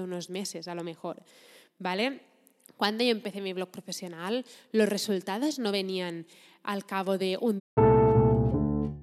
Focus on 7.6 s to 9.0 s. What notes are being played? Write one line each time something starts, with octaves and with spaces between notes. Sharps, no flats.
C2 A#2 A3 A4
C2 A#2 A3
D2 D3 A3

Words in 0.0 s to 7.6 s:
unos meses, a lo mejor. ¿Vale? Cuando yo empecé mi blog profesional, los resultados no venían al cabo de un